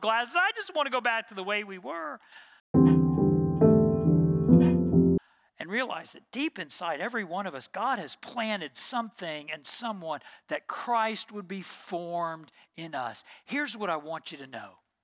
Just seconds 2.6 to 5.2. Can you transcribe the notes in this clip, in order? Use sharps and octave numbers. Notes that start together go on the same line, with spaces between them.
E2 D3 G3 C4
E2 D3 G3
E2 D3 G3 A3
E2 D3 G3
F2 C3 F3 B3
F2 C3 F3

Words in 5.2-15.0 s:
and realize that deep inside every one of us, God has planted something and someone that Christ would be formed in us. Here's what I want you to know,